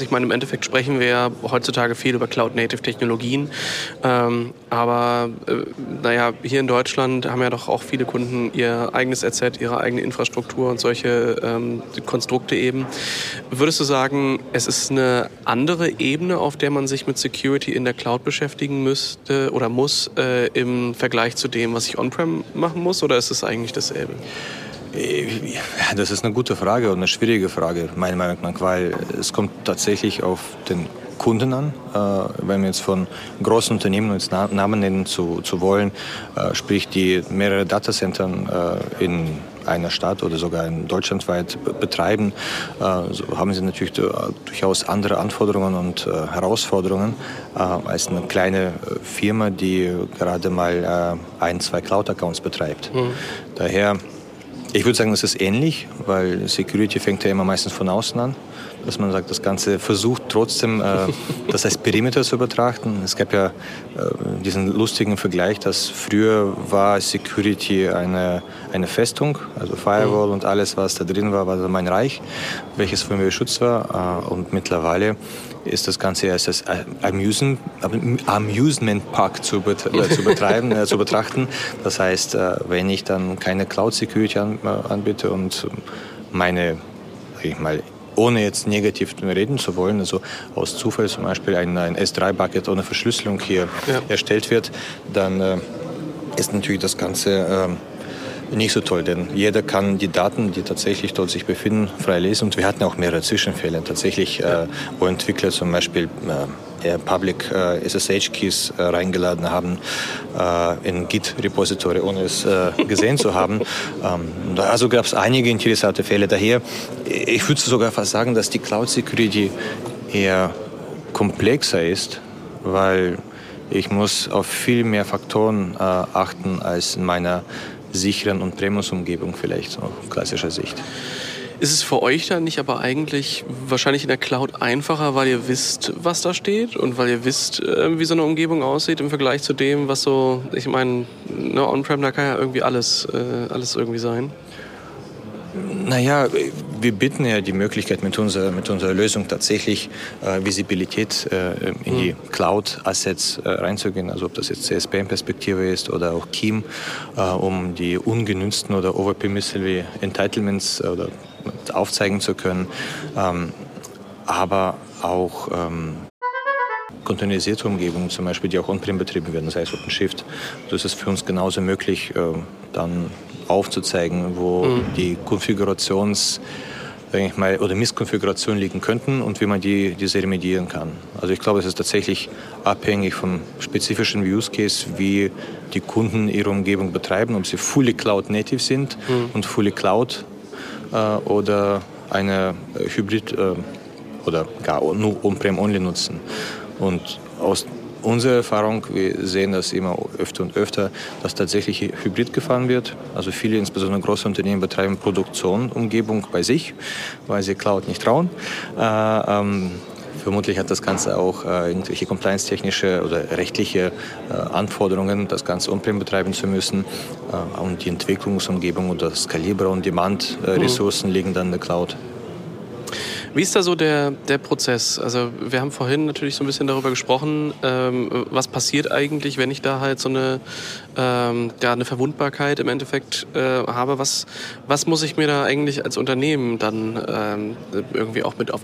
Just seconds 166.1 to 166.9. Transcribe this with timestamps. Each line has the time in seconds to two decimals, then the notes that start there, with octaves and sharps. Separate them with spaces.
166.22 B4
166.34 C5
166.46 C#5
166.58 B4
166.69 A4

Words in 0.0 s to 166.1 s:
Ich meine, im Endeffekt sprechen wir ja heutzutage viel über Cloud-Native-Technologien. Ähm, aber äh, naja, hier in Deutschland haben ja doch auch viele Kunden ihr eigenes RZ, ihre eigene Infrastruktur und solche ähm, Konstrukte eben. Würdest du sagen, es ist eine andere Ebene, auf der man sich mit Security in der Cloud beschäftigen müsste oder muss äh, im Vergleich zu dem, was ich on-prem machen muss? Oder ist es eigentlich dasselbe? Das ist eine gute Frage und eine schwierige Frage, meiner Meinung nach, weil es kommt tatsächlich auf den Kunden an. Äh, wenn wir jetzt von großen Unternehmen jetzt Namen nennen zu, zu wollen, äh, sprich die mehrere Datacenter äh, in einer Stadt oder sogar in deutschlandweit betreiben, so haben sie natürlich durchaus andere Anforderungen und Herausforderungen als eine kleine Firma, die gerade mal ein, zwei Cloud-Accounts betreibt. Mhm. Daher ich würde sagen, es ist ähnlich, weil Security fängt ja immer meistens von außen an. Dass man sagt, das Ganze versucht trotzdem, äh, das als Perimeter zu betrachten. Es gab ja äh, diesen lustigen Vergleich, dass früher war Security eine, eine Festung, also Firewall mhm. und alles, was da drin war, war mein Reich, welches von mir geschützt war. Äh, und mittlerweile ist das Ganze als das Amusement, Amusement Park zu, bet äh, zu betreiben, äh, zu betrachten. Das heißt, äh, wenn ich dann keine Cloud Security an, äh, anbiete und meine, ich mal, ohne jetzt negativ reden zu wollen, also aus Zufall zum Beispiel ein, ein S3-Bucket ohne Verschlüsselung hier ja. erstellt wird, dann äh, ist natürlich das Ganze ähm, nicht so toll, denn jeder kann die Daten, die tatsächlich dort sich befinden, frei lesen. Und wir hatten auch mehrere Zwischenfälle, tatsächlich, äh, wo Entwickler zum Beispiel äh, Public äh, SSH-Keys äh, reingeladen haben äh, in Git-Repository, ohne es äh, gesehen zu haben. Ähm, also gab es einige interessante Fälle. Daher, ich würde sogar fast sagen, dass die Cloud Security eher komplexer ist, weil ich muss auf viel mehr Faktoren äh, achten als in meiner sicheren und Premiums-Umgebung vielleicht, so klassischer Sicht. Ist es für euch dann nicht aber eigentlich wahrscheinlich in der Cloud einfacher, weil ihr wisst, was da steht und weil ihr wisst, äh, wie so eine Umgebung aussieht im Vergleich zu dem, was so, ich meine, ne, On-Prem, da kann ja irgendwie alles, äh, alles irgendwie sein? Naja, wir bieten ja die Möglichkeit mit unserer, mit unserer Lösung tatsächlich äh, Visibilität äh, in die mhm. Cloud-Assets äh, reinzugehen, also ob das jetzt CSPM-Perspektive ist oder auch KIM, äh, um die ungenützten oder overpermissive Entitlements äh, oder aufzeigen zu können. Ähm, aber auch ähm,